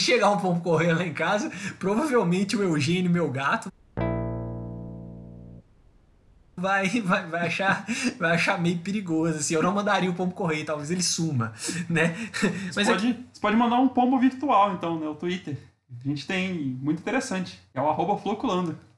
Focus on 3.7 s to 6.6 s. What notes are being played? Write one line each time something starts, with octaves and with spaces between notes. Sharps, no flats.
A#1 E4